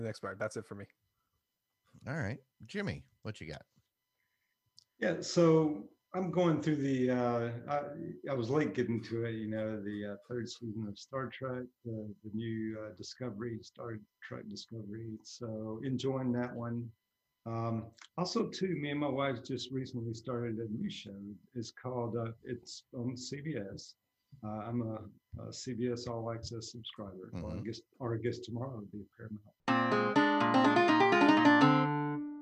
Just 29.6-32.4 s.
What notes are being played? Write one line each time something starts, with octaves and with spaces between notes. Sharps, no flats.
A#2 C4
G#3
G#3 D4
A#2
C4
G#3 D4
F4
A#2 D#4
G4
G#3 F4
D4
D#4
A#2
D4
D3 C4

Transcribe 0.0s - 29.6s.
the next part. That's it for me. All right, Jimmy, what you got? Yeah, so I'm going through the. Uh, I, I was late getting to it. You know, the uh, third season of Star Trek, the, the new uh, Discovery, Star Trek Discovery. So enjoying that one. Um, also, too, me and my wife just recently started a new show. It's called. Uh, it's on CBS. Uh, I'm a, a CBS All Access subscriber. Well, I Mhm. guess, or I guess tomorrow will be Paramount